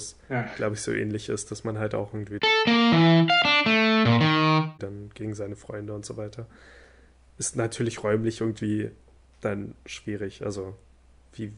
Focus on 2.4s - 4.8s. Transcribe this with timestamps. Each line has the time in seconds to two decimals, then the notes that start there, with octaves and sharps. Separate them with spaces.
2.43 A4
2.67 A#3
2.92 E3
3.30 F5
3.45 D4
3.66 A3
4.05 A#2
4.21 D#3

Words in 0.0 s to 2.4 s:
es, ja. glaube ich, so ähnlich ist, dass man halt auch irgendwie